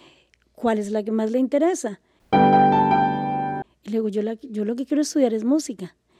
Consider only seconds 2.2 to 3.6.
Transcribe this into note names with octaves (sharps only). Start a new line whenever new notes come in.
D3 G3 B3 G5
G5
A5
G5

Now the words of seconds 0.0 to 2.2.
¿Cuál es la que más le interesa?